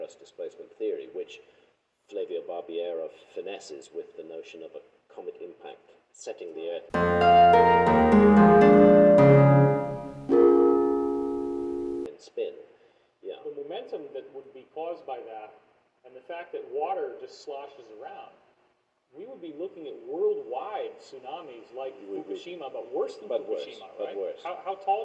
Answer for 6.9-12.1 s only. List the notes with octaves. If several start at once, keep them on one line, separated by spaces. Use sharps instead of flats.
F2
F5
A#4
D#2
G#3
F3
D4
C#3
C#4 F4 G#4 A#4